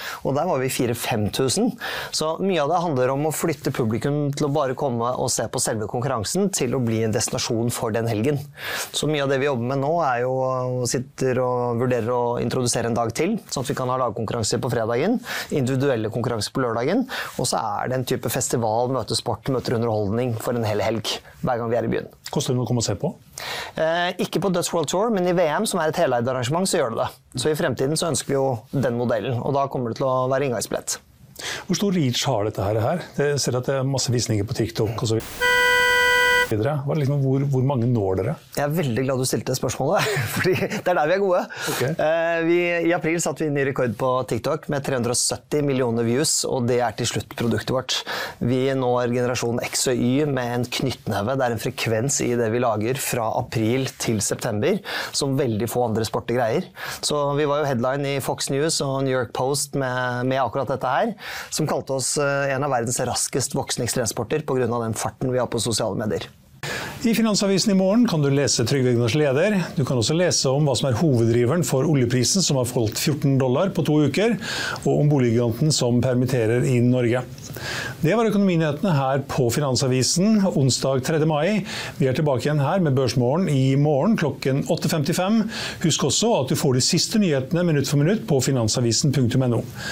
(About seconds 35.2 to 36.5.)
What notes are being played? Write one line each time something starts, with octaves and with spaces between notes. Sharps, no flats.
B4 G6